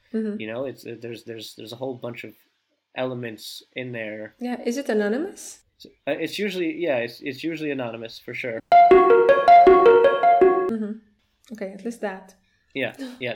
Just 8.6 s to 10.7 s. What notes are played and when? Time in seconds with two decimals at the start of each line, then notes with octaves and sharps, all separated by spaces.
8.72 F5
8.91 F#4
9.10 A#4
9.29 C#5
9.48 F5
9.67 F#4
9.86 A#4
10.04 C#5
10.23 F5
10.41 F#4